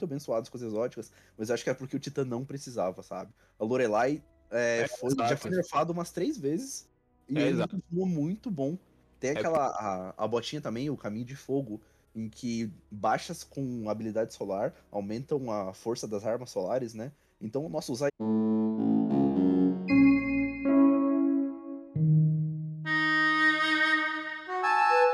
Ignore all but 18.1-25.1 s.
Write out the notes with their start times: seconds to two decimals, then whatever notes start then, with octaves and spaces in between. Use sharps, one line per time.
18.20 A2
18.77 A1
19.09 C#2
19.35 F#2
19.88 A#1 C#4 C7 D#7
20.65 C#4 E4
21.95 D#3
22.86 D#4
24.48 F#4
24.63 G#5 A5 E6
24.90 B4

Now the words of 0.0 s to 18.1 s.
abençoados com as exóticas, mas eu acho que é porque o titã não precisava, sabe? A Lorelai é, É, foi, exato. já foi nerfado umas três vezes e É, exato. continua muito bom. Tem É aquela a, a botinha também, o caminho de fogo, em que baixas com habilidade solar aumentam a força das armas solares, né? Então, nossa, usar